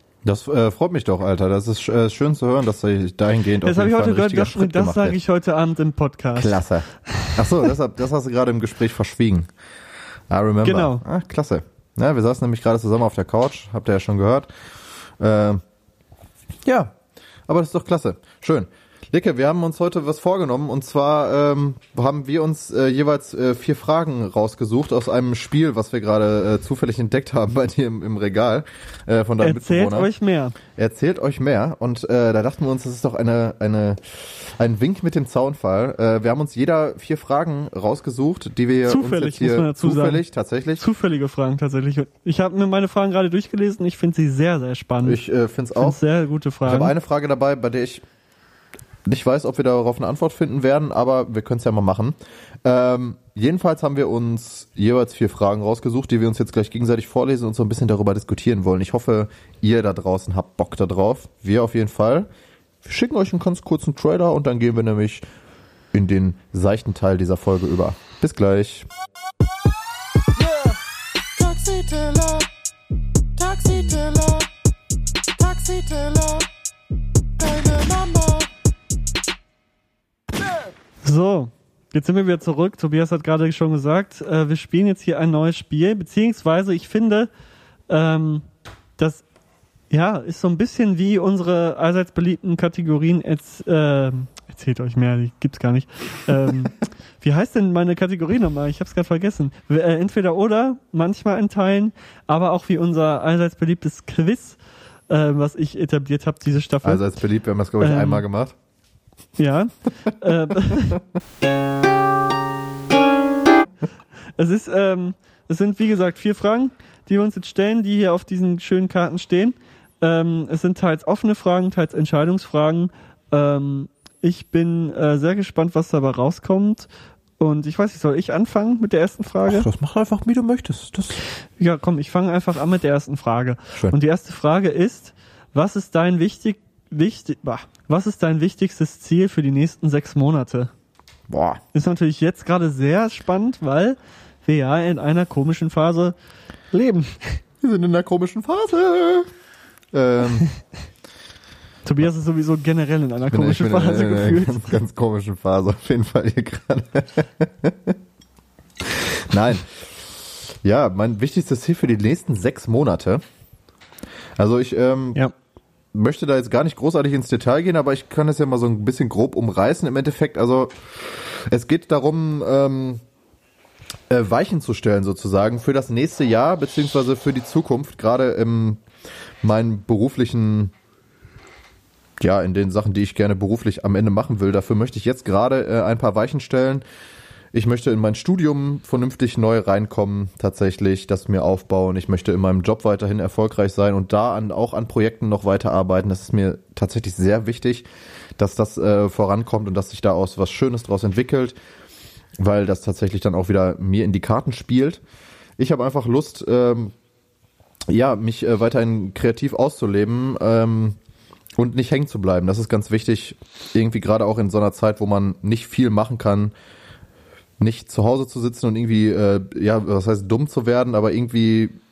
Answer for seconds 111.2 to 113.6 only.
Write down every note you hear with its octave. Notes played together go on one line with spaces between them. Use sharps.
C#3 C#5
G4
A#5
C#4 D4 A#4 G#5
D4 E4 G4 G#4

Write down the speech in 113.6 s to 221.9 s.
es ist, ähm, es sind wie gesagt vier Fragen, die wir uns jetzt stellen, die hier auf diesen schönen Karten stehen. Ähm, es sind teils offene Fragen, teils Entscheidungsfragen. Ähm, ich bin äh, sehr gespannt, was dabei rauskommt. Und ich weiß nicht, soll ich anfangen mit der ersten Frage? das mach einfach, wie du möchtest. Das Ja, komm, ich fange einfach an mit der ersten Frage. Schön. Und die erste Frage ist, was ist dein wichtig, wichtig, bah, was ist dein wichtigstes Ziel für die nächsten sechs Monate? Boah. Ist natürlich jetzt gerade sehr spannend, weil wir ja in einer komischen Phase leben. Wir sind in einer komischen Phase. Ähm, Tobias ist sowieso generell in einer bin- komischen Phase in einer gefühlt. ganz, ganz komischen Phase auf jeden Fall hier gerade. Nein. Ja, mein wichtigstes Ziel für die nächsten sechs Monate. Also ich ähm, Ja. Möchte da jetzt gar nicht großartig ins Detail gehen, aber ich kann es ja mal so ein bisschen grob umreißen. Im Endeffekt, also es geht darum, ähm, äh, Weichen zu stellen sozusagen für das nächste Jahr beziehungsweise für die Zukunft, gerade im meinen beruflichen, ja, in den Sachen, die ich gerne beruflich am Ende machen will. Dafür möchte ich jetzt gerade äh, ein paar Weichen stellen. Ich möchte in mein Studium vernünftig neu reinkommen, tatsächlich, das mir aufbauen. Ich möchte in meinem Job weiterhin erfolgreich sein und da an, auch an Projekten noch weiterarbeiten. Das ist mir tatsächlich sehr wichtig, dass das äh, vorankommt und dass sich daraus was Schönes draus entwickelt, weil das tatsächlich dann auch wieder mir in die Karten spielt. Ich habe einfach Lust, ähm, ja, mich äh, weiterhin kreativ auszuleben ähm, und nicht hängen zu bleiben. Das ist ganz wichtig, irgendwie gerade auch in so einer Zeit, wo man nicht viel machen kann, nicht zu Hause zu sitzen und irgendwie, äh, ja, was heißt dumm zu werden, aber irgendwie,